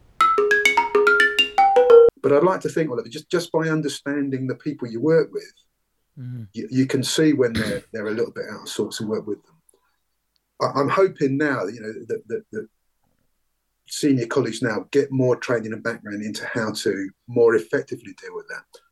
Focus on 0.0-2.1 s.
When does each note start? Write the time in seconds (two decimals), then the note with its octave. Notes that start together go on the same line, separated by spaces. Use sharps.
0.21 E6
0.38 G#4
0.51 G#6
0.65 C#7
0.77 A#5
0.95 G#4
1.07 F6
1.20 A6
1.39 F7
1.58 G5
1.76 B4
1.90 A#4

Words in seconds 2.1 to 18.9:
But I'd like to think, well, just just by understanding the people you work with, mm-hmm. you, you, can see when they're they're a little bit out of sorts and work with them. I, am hoping now, you know, that, that, that senior colleagues now get more training and background into how to more effectively deal with that.